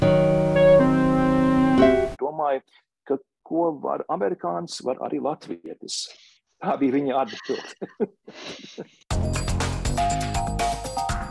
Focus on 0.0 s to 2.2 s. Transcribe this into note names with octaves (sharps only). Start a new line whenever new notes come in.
D#3 F#3
C#5
C4
F#4 G4 E5